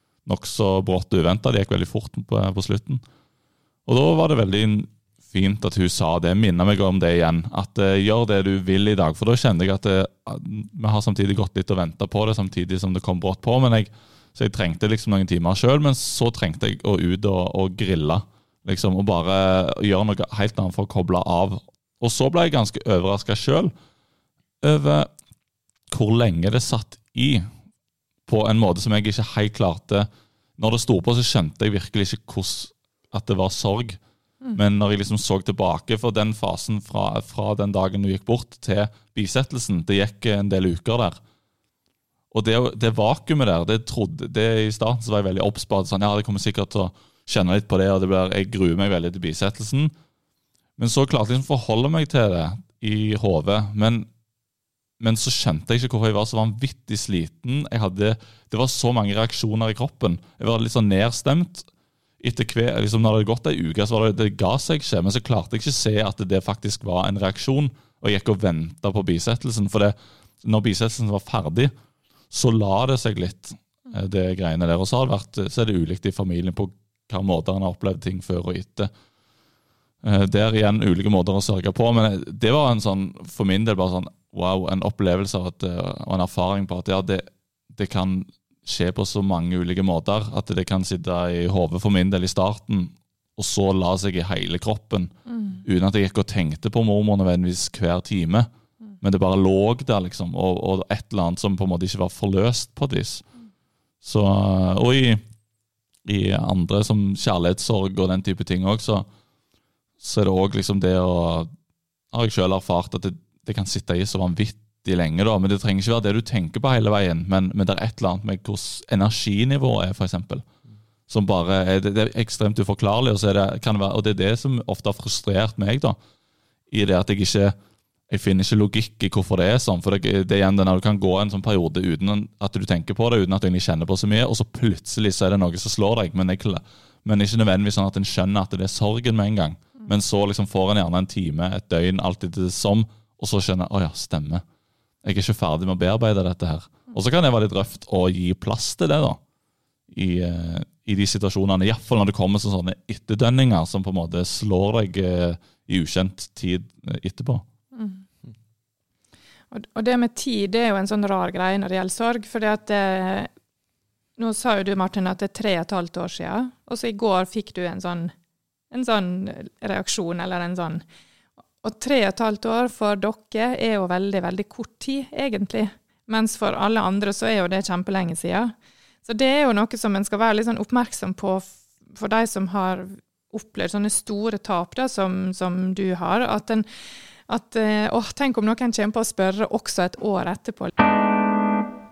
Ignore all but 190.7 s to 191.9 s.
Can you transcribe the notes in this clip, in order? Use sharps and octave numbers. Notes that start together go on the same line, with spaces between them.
G#3 A3 B3 D4 D#4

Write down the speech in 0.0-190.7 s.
nokså brått og uventa. Det gikk veldig fort på, på, slutten. Og da var det veldig fint at hun sa det. Minner meg om det igjen. At uh, gjør det du vil i dag. For da kjenner jeg at det, vi har samtidig gått litt og venta på det, samtidig som det kom brått på. Men jeg så jeg trengte liksom noen timer sjøl, men så trengte jeg å ut og, og grille. Liksom, og bare gjøre noe helt annet for å koble av. Og så ble jeg ganske overraska sjøl over hvor lenge det satt i, på en måte som jeg ikke helt klarte Når det sto på, så skjønte jeg virkelig ikke hvordan at det var sorg. Mm. Men når jeg liksom så tilbake for den fasen fra, fra den dagen du gikk bort, til bisettelsen Det gikk en del uker der. Og det, det vakuumet der, det trodde, det I starten så var jeg veldig på sånn, ja, det kommer sikkert til å kjenne litt på det, og det blir, jeg gruer meg veldig til bisettelsen. Men så klarte jeg liksom å forholde meg til det i hodet. Men, men, så skjønte jeg ikke hvorfor jeg var så vanvittig sliten. Hadde, det var så mange reaksjoner i kroppen. Jeg var litt sånn nedstemt. Etter hver, liksom Når det hadde gått ei uke, så var det, det ga seg ikke. Men så klarte jeg ikke se at det faktisk var en reaksjon, og jeg gikk og venta på bisettelsen. For det, når bisettelsen var ferdig, så la det seg litt, eh, det greiene der. Og så, vært, så er det ulikt i familien på hva måter han har opplevd ting før og etter. Der Det er igjen ulike måter å sørge på, men det var en sånn, for min del bare sånn wow, en opplevelse at, eh, og en erfaring på at ja, det, det kan skje på så mange ulike måter. At det kan sitte i hodet for min del i starten, og så la seg i hele kroppen. Uten at jeg gikk og tenkte på mormor nødvendigvis hver time. Men det bare lå der, liksom. Og, og et eller annet som på en måte ikke var forløst på et vis. Så, og i, i andre som kjærlighetssorg og den type ting òg, så, så er det òg liksom det å Har jeg sjøl erfart at det, det kan sitte i så vanvittig lenge, da. Men det trenger ikke være det du tenker på hele veien. Men, men det er et eller annet med hvordan energinivået er, f.eks. Som bare er, det, det er ekstremt uforklarlig. Og, det være, og det er det som ofte har frustrert meg, da. I det at jeg ikke jeg finner ikke logikk i hvorfor det er sånn. for det, det er igjen denne, Du kan gå en sånn periode uten at du tenker på det, uten at du egentlig kjenner på så mye, og så plutselig så er det noe som slår deg. Men, jeg, men ikke nødvendigvis sånn at en skjønner at det er sorgen med en gang. Men så liksom får en gjerne en time, et døgn, alltid det som, og så skjønner jeg å ja, stemmer. Jeg er ikke ferdig med å bearbeide dette her. Og så kan det være litt røft å gi plass til det, da. I, eh, i de situasjonene. Iallfall når det kommer sånne, sånne etterdønninger som på en måte slår deg eh, i ukjent tid eh, etterpå. Og, det med tid det er jo en sånn rar greie når det gjelder sorg. For eh, Nå sa jo du, Martin, at det er tre og et halvt år siden. Og så i går fikk du en sånn, en sånn reaksjon, eller en sånn Og tre og et halvt år for dere er jo veldig, veldig kort tid, egentlig. Mens for alle andre så er jo det kjempelenge siden. Så det er jo noe som en skal være litt sånn oppmerksom på for de som har opplevd sånne store tap da, som, som du har. At en at eh, åh, Tenk om noen kommer på å spørre også et år etterpå.